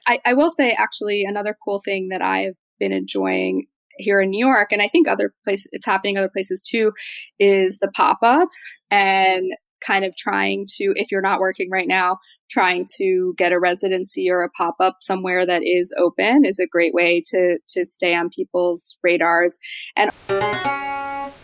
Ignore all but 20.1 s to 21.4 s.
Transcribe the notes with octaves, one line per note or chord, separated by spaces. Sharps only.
G3
G#3
F#4
C#4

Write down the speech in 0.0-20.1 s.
I, I will say actually another cool thing that i've been enjoying here in new york and i think other places it's happening other places too is the pop-up. And kind of trying to, if you're not working right now, trying to get a residency or a pop up somewhere that is open is a great way to, to stay on people's radars. And